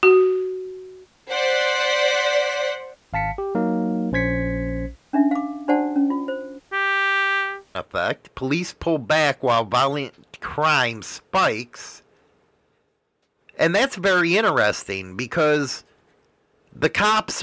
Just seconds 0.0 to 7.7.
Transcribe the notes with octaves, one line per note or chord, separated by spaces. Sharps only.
F#4
C5 D5 F#5 B6
G#1 F5 A5 B6 C#7
G4
F#3 A#3 D#4 A#4
A#1 C#4 C5 G#6 B6 C#7
C#4 D4 E5
F5 D6
D4 F#4 C5 D5 F#5 A5
C#4
F4
C5
G4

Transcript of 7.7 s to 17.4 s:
effect. Police pull back while violent crime spikes. And that's very interesting because the cops